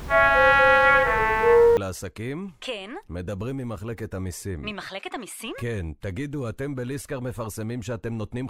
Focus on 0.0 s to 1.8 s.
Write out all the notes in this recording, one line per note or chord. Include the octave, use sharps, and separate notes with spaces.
C#4 E5
C5
C5
C5
A3 B4
A#4
A4
A4
A#4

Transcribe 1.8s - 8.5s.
לעסקים. כן? מדברים ממחלקת המיסים. ממחלקת המיסים? כן, תגידו, אתם בליסקר מפרסמים שאתם נותנים